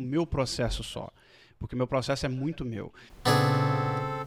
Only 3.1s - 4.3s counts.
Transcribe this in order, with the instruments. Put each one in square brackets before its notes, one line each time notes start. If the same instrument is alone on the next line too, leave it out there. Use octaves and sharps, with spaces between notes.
[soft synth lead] A#2 [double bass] C#3 [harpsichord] B3 D4 G#4 [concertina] C4 A4